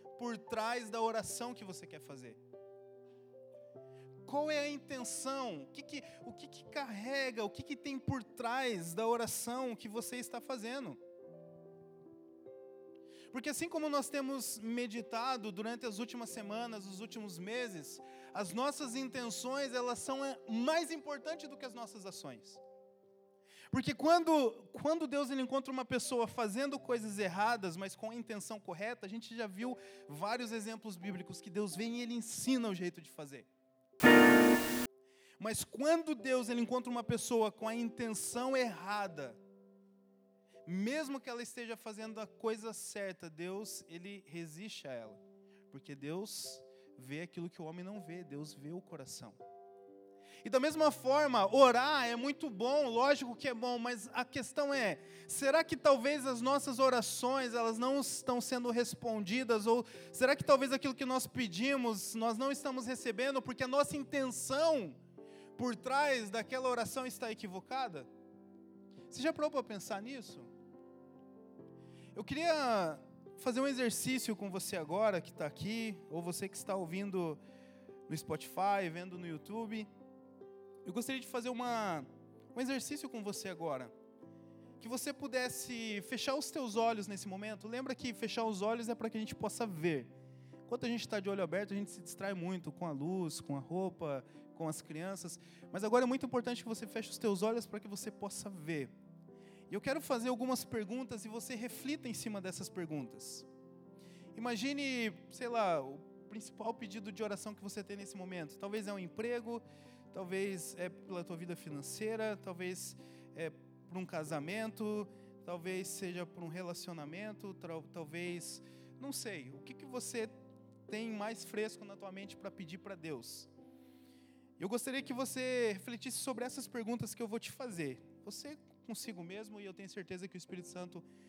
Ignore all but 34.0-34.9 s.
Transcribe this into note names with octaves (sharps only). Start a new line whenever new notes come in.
A3 B3 D4 D#4 F4 A#4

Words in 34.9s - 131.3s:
Mas quando Deus ele encontra uma pessoa com a intenção errada, mesmo que ela esteja fazendo a coisa certa, Deus ele resiste a ela, porque Deus vê aquilo que o homem não vê, Deus vê o coração. E da mesma forma, orar é muito bom, lógico que é bom, mas a questão é, será que talvez as nossas orações, elas não estão sendo respondidas ou será que talvez aquilo que nós pedimos, nós não estamos recebendo porque a nossa intenção por trás daquela oração está equivocada? Você já parou para pensar nisso? Eu queria fazer um exercício com você agora que está aqui, ou você que está ouvindo no Spotify, vendo no YouTube. Eu gostaria de fazer uma, um exercício com você agora. Que você pudesse fechar os teus olhos nesse momento. Lembra que fechar os olhos é para que a gente possa ver. Enquanto a gente está de olho aberto, a gente se distrai muito com a luz, com a roupa, com as crianças. Mas agora é muito importante que você feche os teus olhos para que você possa ver. Eu quero fazer algumas perguntas e você reflita em cima dessas perguntas. Imagine, sei lá, o principal pedido de oração que você tem nesse momento. Talvez é um emprego, talvez é pela tua vida financeira, talvez é por um casamento, talvez seja por um relacionamento, talvez, não sei, o que, que você tem mais fresco na tua mente para pedir para Deus? Eu gostaria que você refletisse sobre essas perguntas que eu vou te fazer. Você consigo mesmo e eu tenho certeza que o Espírito Santo